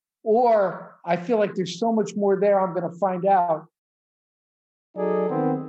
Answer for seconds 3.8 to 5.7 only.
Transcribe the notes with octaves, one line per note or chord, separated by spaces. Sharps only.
F#3 D#4 G#4 A4 D5
D#3 B3 C4